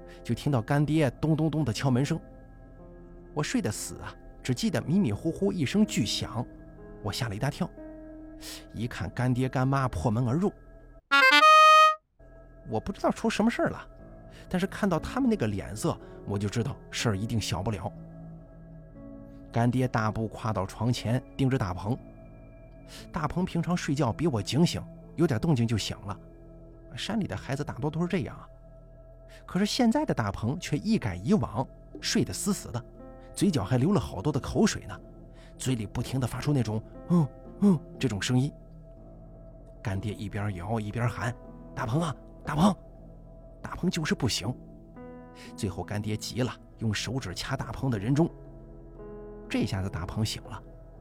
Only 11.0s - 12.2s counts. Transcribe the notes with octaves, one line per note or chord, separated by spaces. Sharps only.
C#4
C5
D4
D#5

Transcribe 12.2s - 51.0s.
我不知道出什么事了，但是看到他们那个脸色，我就知道事儿一定小不了。干爹大步跨到床前，盯着大鹏。大鹏平常睡觉比我警醒，有点动静就醒了。山里的孩子大多都是这样啊，可是现在的大鹏却一改以往，睡得死死的。嘴角还流了好多的口水呢，嘴里不停地发出那种“嗯嗯”这种声音。干爹一边摇一边喊：“大鹏啊，大鹏！”大鹏就是不行。最后干爹急了，用手指掐大鹏的人中。这下子大鹏醒了，